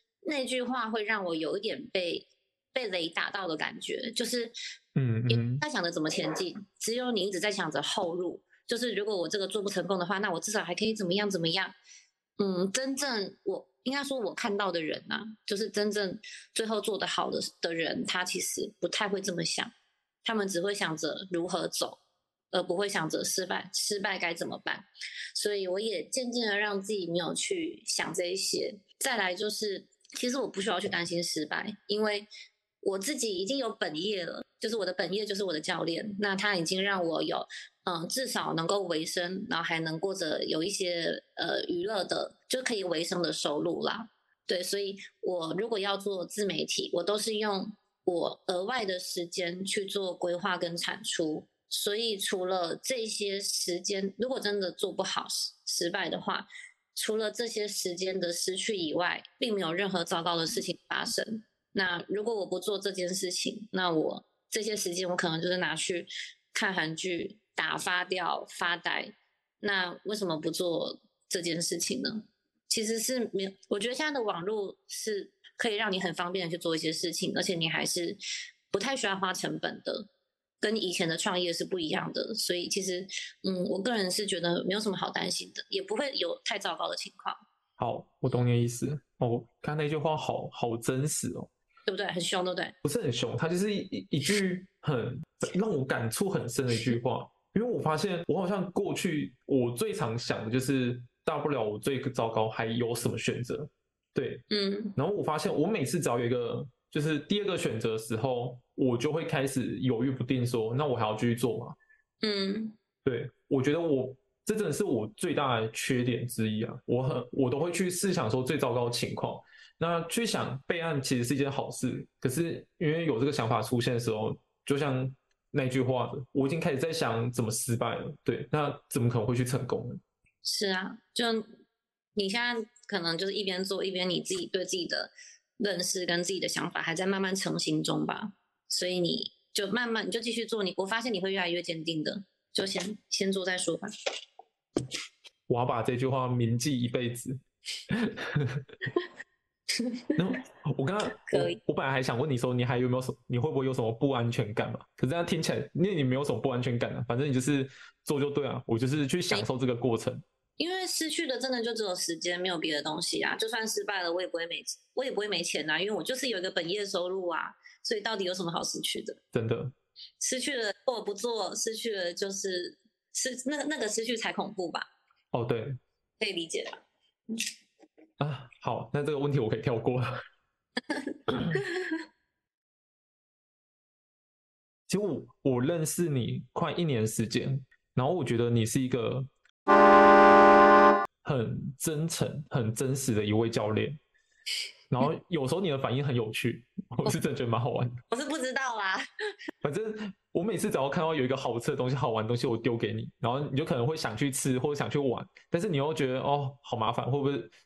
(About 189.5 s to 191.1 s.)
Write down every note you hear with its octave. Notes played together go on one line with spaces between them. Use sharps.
G#3 D4 F4 G4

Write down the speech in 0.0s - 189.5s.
那句话会让我有一点被被雷打到的感觉，就是嗯嗯，在想着怎么前进，只有你一直在想着后路。就是如果我这个做不成功的话，那我至少还可以怎么样怎么样？嗯，真正我应该说我看到的人啊，就是真正最后做得好的的人，他其实不太会这么想，他们只会想着如何走。而不会想着失败，失败该怎么办？所以我也渐渐的让自己没有去想这一些。再来就是，其实我不需要去担心失败，因为我自己已经有本业了，就是我的本业就是我的教练。那他已经让我有，嗯，至少能够维生，然后还能过着有一些呃娱乐的，就可以维生的收入啦。对，所以我如果要做自媒体，我都是用我额外的时间去做规划跟产出。所以，除了这些时间，如果真的做不好失失败的话，除了这些时间的失去以外，并没有任何糟糕的事情发生。那如果我不做这件事情，那我这些时间我可能就是拿去看韩剧、打发掉、发呆。那为什么不做这件事情呢？其实是没有，我觉得现在的网络是可以让你很方便的去做一些事情，而且你还是不太需要花成本的。跟以前的创业是不一样的，所以其实，嗯，我个人是觉得没有什么好担心的，也不会有太糟糕的情况。好，我懂你的意思。哦，刚才那句话好好真实哦，对不对？很凶，对不对？不是很凶，它就是一一句很让我感触很深的一句话。因为我发现，我好像过去我最常想的就是，大不了我最糟糕，还有什么选择？对，嗯。然后我发现，我每次只要有一个。就是第二个选择的时候，我就会开始犹豫不定，说那我还要继续做吗？嗯，对，我觉得我这真的是我最大的缺点之一啊。我很我都会去试想说最糟糕的情况，那去想备案其实是一件好事。可是因为有这个想法出现的时候，就像那句话的，我已经开始在想怎么失败了。对，那怎么可能会去成功呢？是啊，就你现在可能就是一边做一边你自己对自己的认识跟自己的想法还在慢慢成型中吧，所以你就慢慢你就继续做，你我发现你会越来越坚定的，就先先做再说吧。我要把这句话铭记一辈子。然后我刚刚可以我，我本来还想问你说，你还有没有什么，你会不会有什么不安全感嘛？可是这样听起来，因为你没有什么不安全感啊，反正你就是做就对啊，我就是去享受这个过程。因为失去的真的就只有时间，没有别的东西啊。就算失败了，我也不会没我也不会没钱啊，因为我就是有一个本业收入啊。所以到底有什么好失去的？真的，失去了或不做，失去了就是失那个那个失去才恐怖吧？哦，对可以理解吧？啊，好，那这个问题我可以跳过了。其实我我认识你快一年时间，然后我觉得你是一个